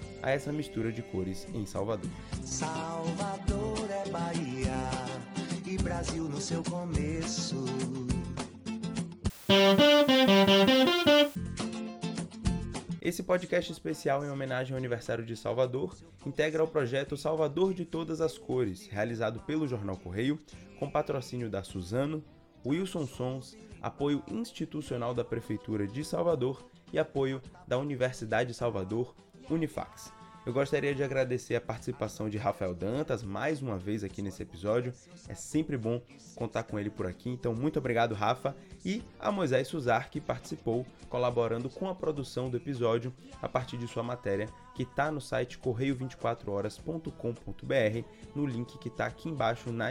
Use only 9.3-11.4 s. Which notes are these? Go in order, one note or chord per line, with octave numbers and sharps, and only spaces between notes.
G3
D4
C4
G3
G3
C4
F4
D4